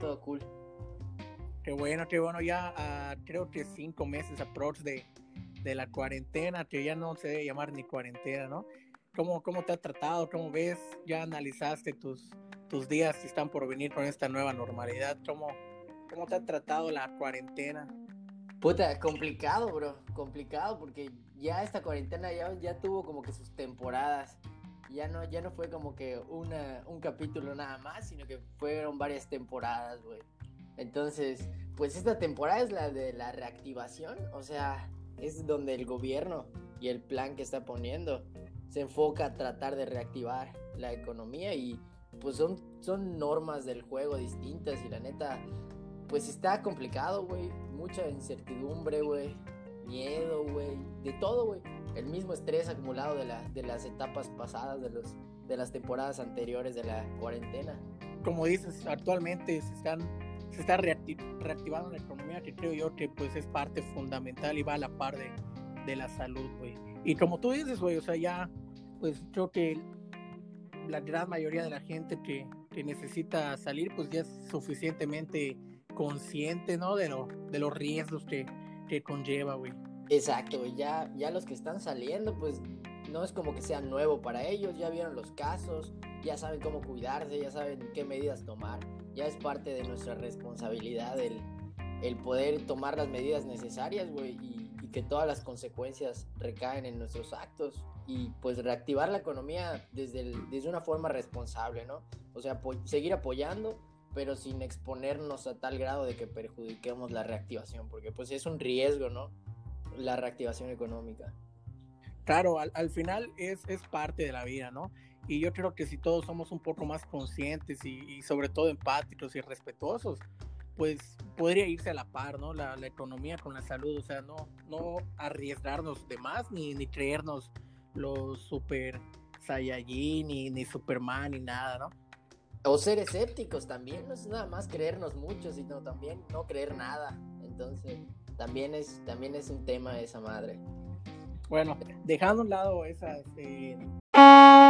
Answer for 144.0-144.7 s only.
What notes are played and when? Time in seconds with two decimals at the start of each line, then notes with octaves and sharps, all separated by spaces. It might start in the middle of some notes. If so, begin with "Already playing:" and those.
144.15 C#4